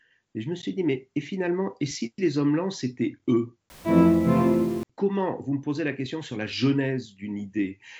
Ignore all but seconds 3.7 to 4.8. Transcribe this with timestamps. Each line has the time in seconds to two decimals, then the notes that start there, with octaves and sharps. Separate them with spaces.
3.85 F2 E3 A3 E4
4.24 C3 E3 A3 C4 F4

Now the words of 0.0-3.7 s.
Et je me suis dit Mais et finalement, et si les hommes lents, c'était eux?